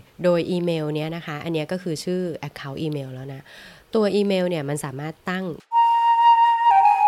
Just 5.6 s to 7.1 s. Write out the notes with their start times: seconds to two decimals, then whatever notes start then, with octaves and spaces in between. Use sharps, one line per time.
5.73 A#5
6.71 G5
6.83 G#5